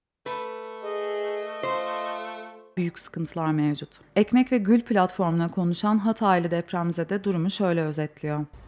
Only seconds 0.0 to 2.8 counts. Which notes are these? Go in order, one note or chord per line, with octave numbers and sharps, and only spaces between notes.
A3 B4
G#4 D#5
F4 C5